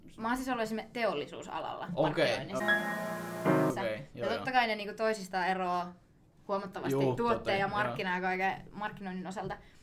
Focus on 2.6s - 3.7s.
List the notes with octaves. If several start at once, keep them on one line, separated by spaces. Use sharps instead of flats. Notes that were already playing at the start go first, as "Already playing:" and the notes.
Already playing: A#1 G#3 A#6
G#6
C2 C3 D#3 F#3